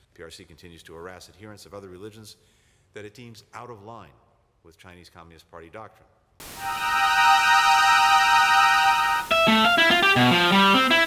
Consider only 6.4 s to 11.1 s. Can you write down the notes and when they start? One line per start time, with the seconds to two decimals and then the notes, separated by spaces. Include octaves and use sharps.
6.54 G5 A#5 D#6 E6 F#6
9.31 E5
9.48 A3
9.65 F5
9.78 E4
9.91 F4
10.03 G4
10.16 B2
10.31 F3
10.52 G3
10.74 C4
10.91 E4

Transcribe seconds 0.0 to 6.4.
PRC continues to harass adherents of other religions that it deems out of line with Chinese Communist Party doctrine,